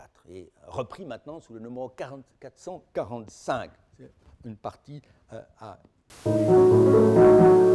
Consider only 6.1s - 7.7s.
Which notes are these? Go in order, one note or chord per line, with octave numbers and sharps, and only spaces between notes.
A2 D#4
F#3
C#4
A2
C#4
A3
F#3 D#4
F#3